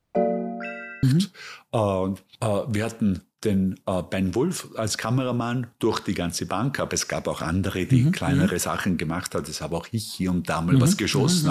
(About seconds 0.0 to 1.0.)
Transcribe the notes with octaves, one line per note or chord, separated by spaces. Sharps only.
F#3 A#3 F#4 A4 D5 F5
F6 G6 B6 E7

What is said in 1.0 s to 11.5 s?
Mhm. Und äh, wir hatten den äh, Ben Wolf als Kameramann durch die ganze Bank, aber es gab auch andere, die mhm. kleinere mhm. Sachen gemacht haben. Es habe auch ich hier und da mal mhm. was geschossen, mhm.